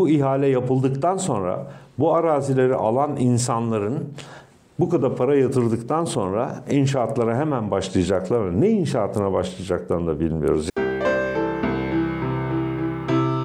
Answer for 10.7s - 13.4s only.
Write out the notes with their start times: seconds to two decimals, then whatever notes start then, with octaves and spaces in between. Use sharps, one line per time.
10.76 C2 G4
11.01 D5
11.05 C2 C5
11.35 E3 A4
11.63 C2
11.92 E3
12.22 C3
12.50 E3
12.78 E3
13.08 C3 E4